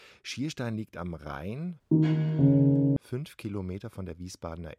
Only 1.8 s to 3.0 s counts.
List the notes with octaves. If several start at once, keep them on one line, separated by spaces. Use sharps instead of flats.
D#3
C#3